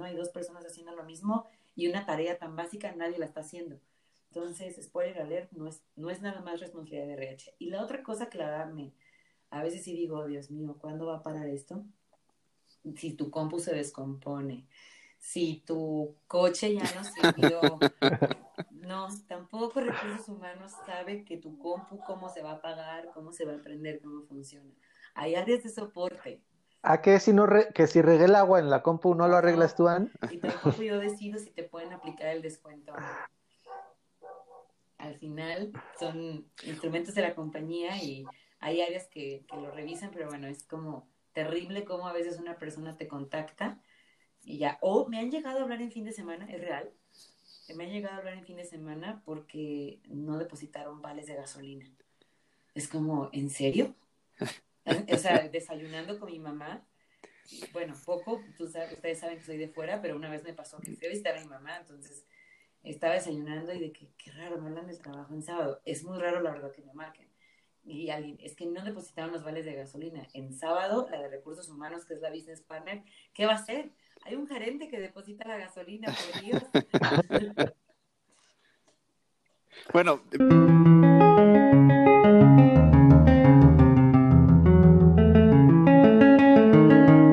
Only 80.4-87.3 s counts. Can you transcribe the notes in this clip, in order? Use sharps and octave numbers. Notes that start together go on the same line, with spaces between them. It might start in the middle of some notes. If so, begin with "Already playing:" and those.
Already playing: C4
E3
E3
E3
C#4
G#4
G#3
C#4
C#3
C#4
G#4
G#3
C#3
C4
D#2
C#3
D#2
C4
C#3
D#2
C3
C3
C3
E2
E2
F#3
E2
E2
A3
A3
C#3
E3
C#4
A3
C#4
C#4
A3
D#3
C#4
D#3